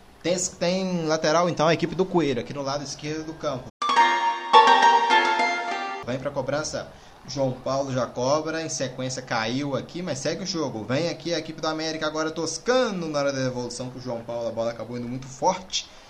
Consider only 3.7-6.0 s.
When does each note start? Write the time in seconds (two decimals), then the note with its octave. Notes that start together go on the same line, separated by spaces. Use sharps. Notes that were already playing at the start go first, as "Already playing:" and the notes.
3.82 D6
3.89 C#6
3.96 F4 C#5 G5 A#5
4.53 G4 A#4 C#5 A5 C#6
4.67 G5 A#5
4.82 G5 A#5
5.10 F4 A4 C#5 F5 A5
5.25 F5
5.39 F5
5.68 G4 D5